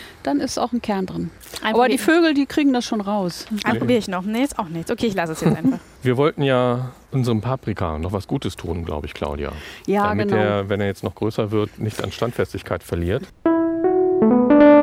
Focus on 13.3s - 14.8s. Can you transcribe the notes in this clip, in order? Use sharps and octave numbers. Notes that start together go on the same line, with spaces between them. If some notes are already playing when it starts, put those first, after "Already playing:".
E4
F#4
A3
B3
D4
D4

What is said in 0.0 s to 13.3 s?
dann ist auch ein Kern drin. Ein Aber die Vögel, die kriegen das schon raus. Ein probiere ich noch. Nee, ist auch nichts. Okay, ich lasse es jetzt einfach. Wir wollten ja unserem Paprika noch was Gutes tun, glaube ich, Claudia. Ja, Damit genau. er, wenn er jetzt noch größer wird, nicht an Standfestigkeit verliert.